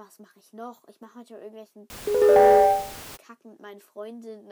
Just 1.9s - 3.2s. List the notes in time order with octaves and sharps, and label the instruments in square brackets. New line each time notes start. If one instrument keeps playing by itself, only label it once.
[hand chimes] G#4
B4
G#4
D5
G5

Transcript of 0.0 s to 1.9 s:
was mache ich noch? Ich mache manchmal irgendwelchen